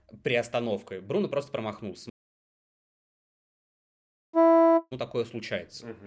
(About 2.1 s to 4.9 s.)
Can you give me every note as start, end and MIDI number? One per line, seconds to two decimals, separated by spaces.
4.36 4.77 64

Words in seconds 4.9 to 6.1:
Ну, такое случается. Угу.